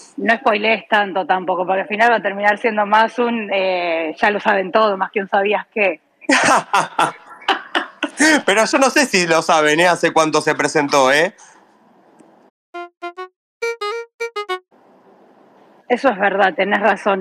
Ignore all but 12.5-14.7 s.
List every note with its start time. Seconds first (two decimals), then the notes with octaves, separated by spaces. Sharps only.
12.75 F4
13.03 F4
13.18 F#4
13.62 A#4
13.81 G#4
13.92 A#4
14.20 A#4
14.36 G#4
14.49 F#4